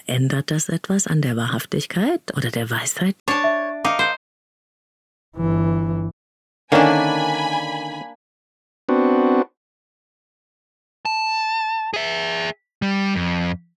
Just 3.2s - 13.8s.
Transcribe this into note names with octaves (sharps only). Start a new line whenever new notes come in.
D4 C#5 A5
E5
D#4 F5 D6
C5
G1 E3
D3 D#3 A#3 C#4 D4 G#5 B5
B3 C4 D4 F#4
A5
G#4 E5
G3
F2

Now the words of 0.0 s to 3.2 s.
ändert das etwas an der Wahrhaftigkeit oder der Weisheit